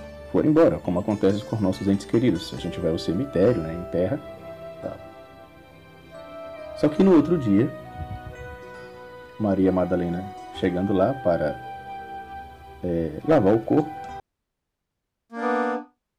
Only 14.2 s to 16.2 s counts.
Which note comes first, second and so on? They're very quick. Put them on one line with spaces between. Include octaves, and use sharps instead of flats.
A#3 D4 B3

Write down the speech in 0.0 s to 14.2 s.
foram embora, como acontece com nossos entes queridos. A gente vai ao cemitério, né, enterra. Tá. Só que no outro dia, Maria Madalena chegando lá para é, lavar o corpo,